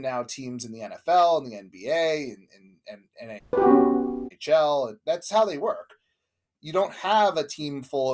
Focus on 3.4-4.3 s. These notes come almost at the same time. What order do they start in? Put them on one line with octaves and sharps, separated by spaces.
B4 G4 F#4 B3 C#4